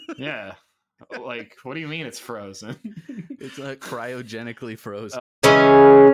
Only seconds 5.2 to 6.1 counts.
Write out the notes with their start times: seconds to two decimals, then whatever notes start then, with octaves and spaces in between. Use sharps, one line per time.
5.43 C#3 E3 G#3 C#4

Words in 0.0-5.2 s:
Yeah. Like, what do you mean it's frozen? It's uh, cryogenically frozen.